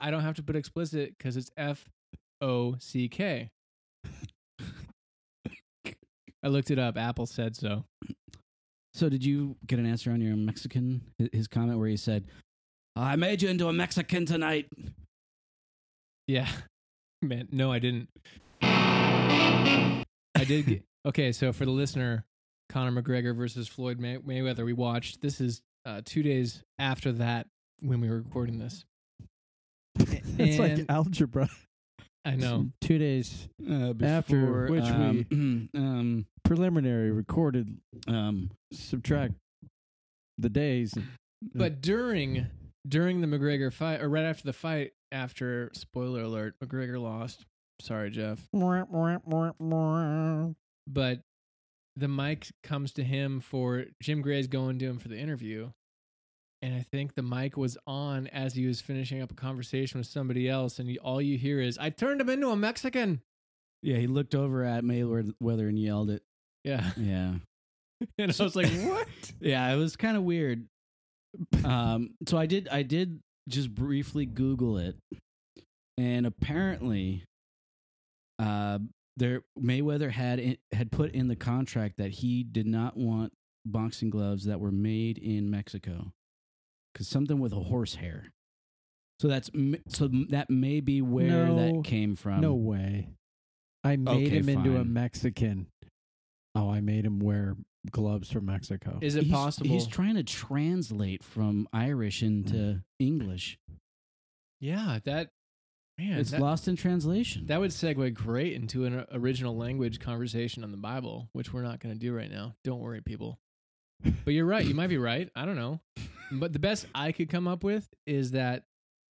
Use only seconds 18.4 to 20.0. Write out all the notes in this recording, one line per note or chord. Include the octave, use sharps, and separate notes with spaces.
B2 F#3 A3
D4
E4
C#4